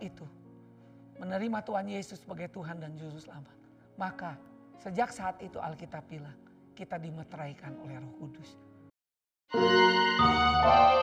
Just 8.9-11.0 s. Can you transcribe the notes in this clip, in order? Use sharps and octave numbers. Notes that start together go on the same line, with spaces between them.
F#3 A#3 A#5 C6 F#6
D#2 F#5 D#6
C5 D5 E5 F5 G5 A5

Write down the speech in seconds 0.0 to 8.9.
itu. Menerima Tuhan Yesus sebagai Tuhan dan Juru Selamat. Maka sejak saat itu Alkitab bilang kita dimeteraikan oleh Roh Kudus.